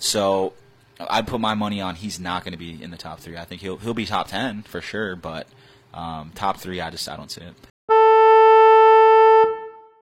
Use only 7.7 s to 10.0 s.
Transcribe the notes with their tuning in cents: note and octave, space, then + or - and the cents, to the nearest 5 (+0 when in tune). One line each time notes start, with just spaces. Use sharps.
A4 +10